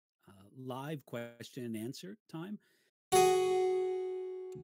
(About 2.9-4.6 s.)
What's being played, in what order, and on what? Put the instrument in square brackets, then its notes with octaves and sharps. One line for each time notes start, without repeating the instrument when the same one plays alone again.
[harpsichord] F#4 G#4